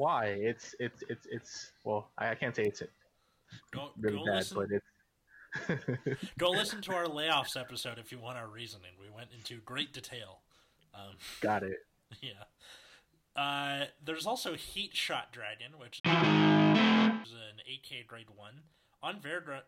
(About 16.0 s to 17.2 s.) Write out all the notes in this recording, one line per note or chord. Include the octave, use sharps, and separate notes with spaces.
E3 F3
D#3 G#3
A3 C4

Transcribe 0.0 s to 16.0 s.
why? It's it's it's it's well, I, I can't say it's it. Go really go bad, listen. but it's Go listen to our layoffs episode if you want our reasoning. We went into great detail. Um, got it. yeah. Uh, there's also Heat Shot Dragon, which